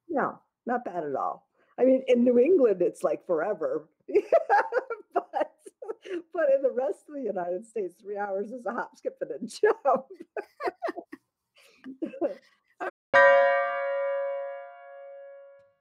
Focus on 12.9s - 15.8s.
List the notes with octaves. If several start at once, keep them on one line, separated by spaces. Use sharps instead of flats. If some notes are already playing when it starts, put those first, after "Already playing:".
C#5 F5 B5 D6 G6 A#6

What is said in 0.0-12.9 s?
No, not bad at all. I mean, in New England, it's like forever. but but in the rest of the United States, three hours is a hop, skip, and a jump. It